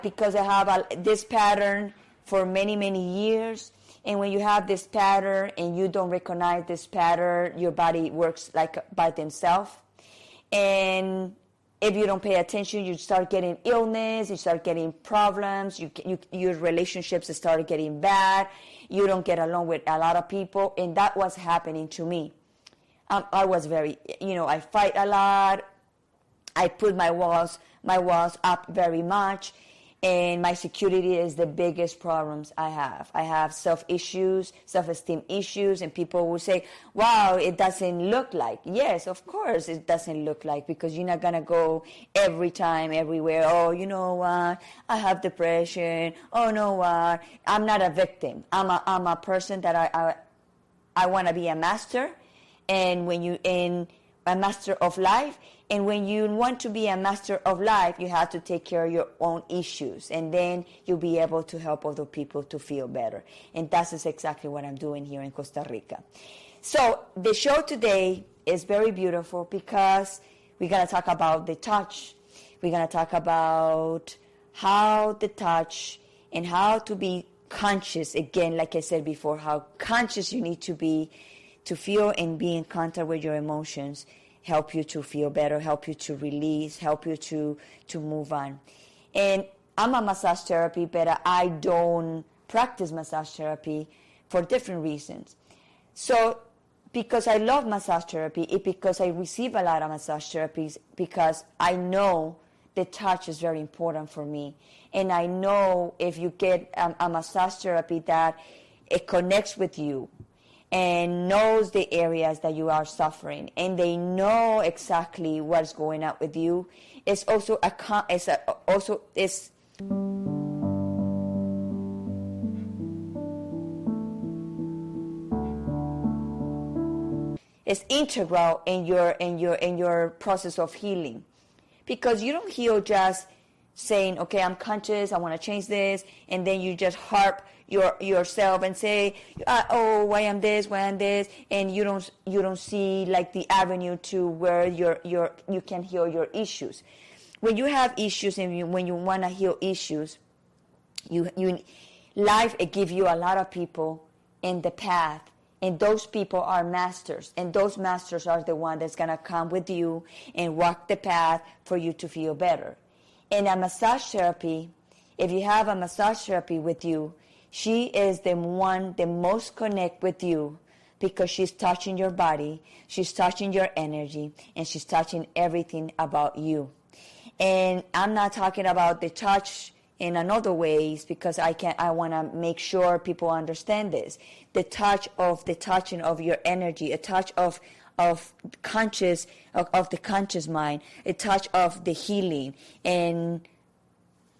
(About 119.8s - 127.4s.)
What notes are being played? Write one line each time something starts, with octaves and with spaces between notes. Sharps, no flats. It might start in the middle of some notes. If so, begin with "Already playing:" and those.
Already playing: G3
G3
D3
G2
G2
G3
G3
G2
A3
E3
D4
E3
A3
E3
E3
E3
D2
D3
A3
D3
E4
D3